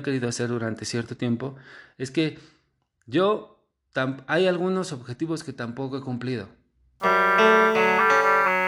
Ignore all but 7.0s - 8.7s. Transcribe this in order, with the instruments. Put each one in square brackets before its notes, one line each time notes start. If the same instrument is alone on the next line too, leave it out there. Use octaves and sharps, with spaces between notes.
[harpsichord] F#2 [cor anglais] G3
[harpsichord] A3
[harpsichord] D3 [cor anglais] F#3
[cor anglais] G3
[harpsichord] C#4
[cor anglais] G3
F#3